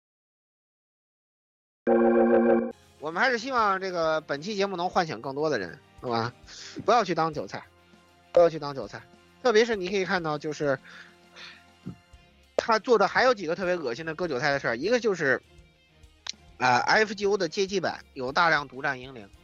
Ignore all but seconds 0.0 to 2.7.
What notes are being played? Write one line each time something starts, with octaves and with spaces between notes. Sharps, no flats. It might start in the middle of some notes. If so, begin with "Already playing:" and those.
A#3 F4 A#4 C5 C#5 G5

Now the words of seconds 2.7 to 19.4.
我们还是希望这个本期节目能唤醒更多的人，好吧？不要去当韭菜，不要去当韭菜，特别是你可以看到，就是他做的还有几个特别恶心的割韭菜的事儿，一个就是。啊、f g o 的街机版有大量独占英灵、